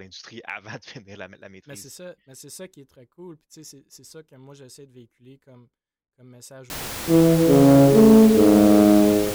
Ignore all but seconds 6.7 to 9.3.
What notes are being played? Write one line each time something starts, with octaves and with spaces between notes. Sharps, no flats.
E3
C#3
A3
G#2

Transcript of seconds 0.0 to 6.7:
l'industrie avant de finir la, la Mais maîtrise. c'est ça, mais c'est ça qui est très cool. Puis tu sais, c'est- c'est ça que moi j'essaie de véhiculer comme, comme message